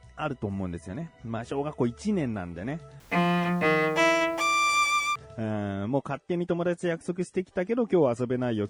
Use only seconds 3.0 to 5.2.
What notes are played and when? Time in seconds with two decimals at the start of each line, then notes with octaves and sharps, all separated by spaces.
3.10 F3
3.61 D#3
3.95 E4
4.37 D6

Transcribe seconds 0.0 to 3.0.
あると思うんですよね。まあ、小学校1年なんでね。